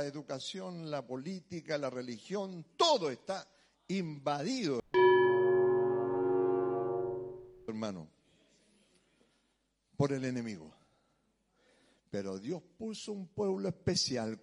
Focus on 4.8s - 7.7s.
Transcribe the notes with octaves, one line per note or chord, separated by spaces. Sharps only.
A#2 C#3 F#4